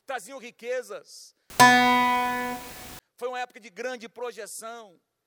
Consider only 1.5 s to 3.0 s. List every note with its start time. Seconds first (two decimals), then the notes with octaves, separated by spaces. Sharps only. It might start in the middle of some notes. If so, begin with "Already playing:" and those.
1.60 B3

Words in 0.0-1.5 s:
traziam riquezas.